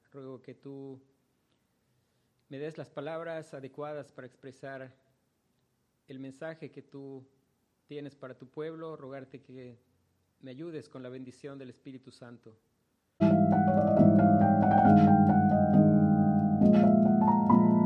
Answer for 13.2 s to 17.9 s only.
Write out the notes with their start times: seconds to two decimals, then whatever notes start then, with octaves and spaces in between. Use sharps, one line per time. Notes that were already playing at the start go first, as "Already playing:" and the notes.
Already playing: G#2 E3 G3 E5
13.30 F5
13.52 F#5
13.67 C#5
13.77 D5
13.87 D#5
13.97 G#2 E3 G3 E5
14.19 F5
14.41 G5
14.62 F#5
14.71 G5
14.78 F#5
14.85 G2 D#3 G#3 F5
15.07 G5
15.29 F#5
15.51 D#5
15.73 G2 D#3 G#3 D#5
16.61 A#2 F3 G#3 D#5
16.74 F5
16.83 E5
17.05 F#5
17.21 A5
17.27 A#5
17.49 A#2 F3 G#3 B5